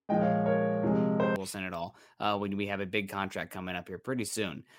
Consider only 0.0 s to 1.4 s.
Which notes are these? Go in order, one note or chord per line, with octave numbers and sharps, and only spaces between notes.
A#2 F3 G#3 D#5 G5
C#5 F5
A#4 C#5
C3 F3 G#3
C5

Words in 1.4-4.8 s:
Wilson at all uh, when we have a big contract coming up here pretty soon.